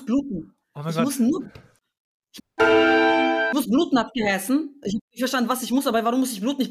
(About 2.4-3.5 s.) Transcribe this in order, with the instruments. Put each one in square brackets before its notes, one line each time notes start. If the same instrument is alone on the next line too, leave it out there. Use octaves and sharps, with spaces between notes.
[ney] C4 [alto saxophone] E4 [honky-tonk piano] A4 F6 F7 [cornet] G5